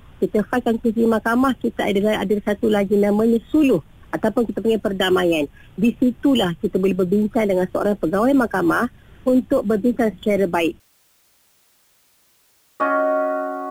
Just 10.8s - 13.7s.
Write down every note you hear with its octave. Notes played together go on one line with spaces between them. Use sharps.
C#4 F#4 D#5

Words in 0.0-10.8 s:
kita filekan ke mahkamah, kita ada ada satu lagi namanya suluh ataupun kita panggil perdamaian. Di situlah kita boleh berbincang dengan seorang pegawai mahkamah untuk berbincang secara baik.